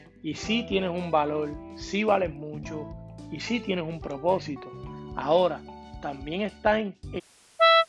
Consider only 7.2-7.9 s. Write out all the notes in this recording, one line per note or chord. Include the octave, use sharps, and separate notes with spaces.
E5